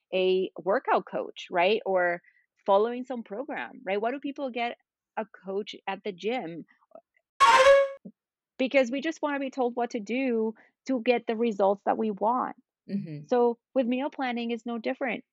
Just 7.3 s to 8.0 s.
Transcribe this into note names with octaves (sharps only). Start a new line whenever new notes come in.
C#6
A#5
C6
C5
C#5